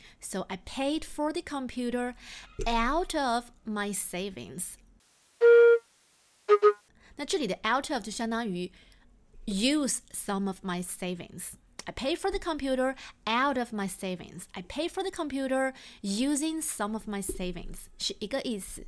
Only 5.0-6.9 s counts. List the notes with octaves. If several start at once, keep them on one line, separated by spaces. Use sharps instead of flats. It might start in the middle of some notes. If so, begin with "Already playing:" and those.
A#4
G#4
G#4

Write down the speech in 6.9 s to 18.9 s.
那这里的 out of 就相当于 use some of my savings。I pay for the computer out of my savings. I pay for the computer using some of my savings 是一个意思。